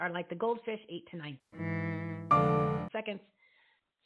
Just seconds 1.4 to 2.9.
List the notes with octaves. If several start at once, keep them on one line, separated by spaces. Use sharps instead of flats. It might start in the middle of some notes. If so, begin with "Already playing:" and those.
G#2 E3
F1 D3 F3 G#3 D4 F5 D6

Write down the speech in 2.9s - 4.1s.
seconds.